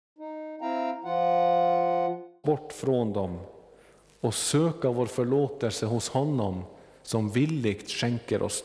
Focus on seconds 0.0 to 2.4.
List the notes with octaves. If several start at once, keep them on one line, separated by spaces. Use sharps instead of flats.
D#4
C4 E4 F5 G5 A#5
F3 F4 F#5